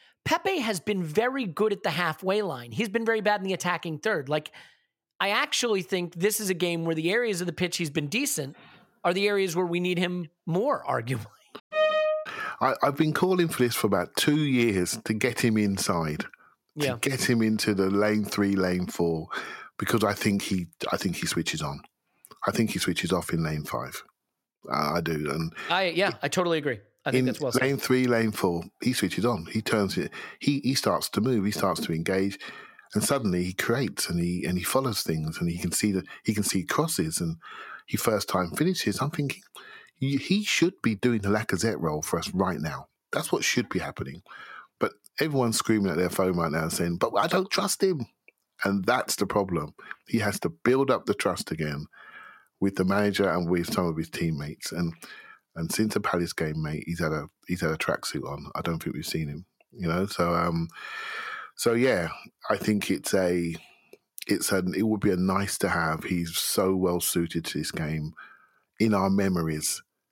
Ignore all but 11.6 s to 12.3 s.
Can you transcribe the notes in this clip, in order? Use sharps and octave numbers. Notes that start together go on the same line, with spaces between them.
D#5